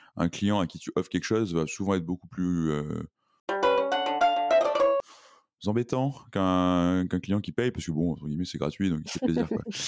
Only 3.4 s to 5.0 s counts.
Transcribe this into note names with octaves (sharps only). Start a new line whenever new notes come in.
G3
C#4 B4
C#4
D3 F#5
D3
D3 F5
D3
C4 E5
D#5
A3 D5
D5
E3 C#5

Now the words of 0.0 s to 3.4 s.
un client à qui tu offres quelque chose va souvent être beaucoup plus,